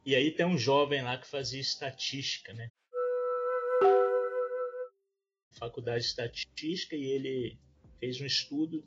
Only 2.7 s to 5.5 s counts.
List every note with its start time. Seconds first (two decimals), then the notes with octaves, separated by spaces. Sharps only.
2.93 B4 E6
3.81 G4 F#5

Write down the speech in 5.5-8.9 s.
Faculdade de estatística, e ele fez um estudo.